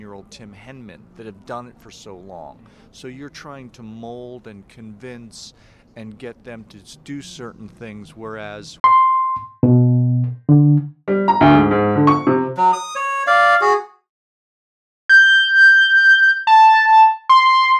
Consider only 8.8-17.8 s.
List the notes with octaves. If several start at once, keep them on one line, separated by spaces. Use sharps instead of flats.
C6
B2
D3
G3
A#5
D2
G#2
G#2
D3
C#6
C3
F#3
D#6
C#5
D5 F5
F#4 G#4
G6
A5
C6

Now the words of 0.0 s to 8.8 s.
year old Tim Henman that have done it for so long. So you're trying to mold and convince and get them to do certain things. Whereas